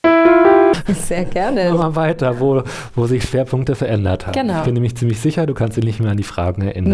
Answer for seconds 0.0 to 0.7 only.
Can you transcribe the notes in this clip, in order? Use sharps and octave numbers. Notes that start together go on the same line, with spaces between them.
E4
F4
G4